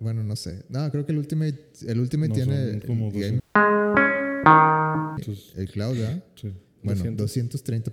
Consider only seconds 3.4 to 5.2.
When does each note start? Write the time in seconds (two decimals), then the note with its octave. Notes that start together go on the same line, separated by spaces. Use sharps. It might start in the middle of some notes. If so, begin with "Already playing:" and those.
3.55 G#3
3.97 C#4
4.46 D#3